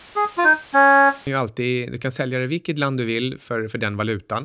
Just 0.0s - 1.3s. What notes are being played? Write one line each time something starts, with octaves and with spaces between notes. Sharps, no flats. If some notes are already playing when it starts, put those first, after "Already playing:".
G#4
F4
D#4
C#4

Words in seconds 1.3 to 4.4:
ju alltid du kan sälja det i vilket land du vill för, för den valutan